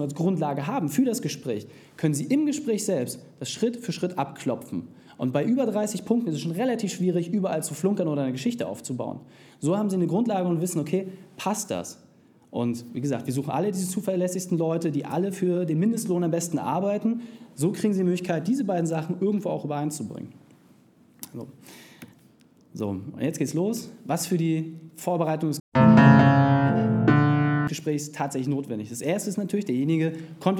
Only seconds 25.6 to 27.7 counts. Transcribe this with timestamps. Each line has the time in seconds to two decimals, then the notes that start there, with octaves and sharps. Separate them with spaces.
25.75 G#2 C3 E3 A3
25.97 C#3
26.19 C#3
26.64 A#2 F3 A3
27.08 D3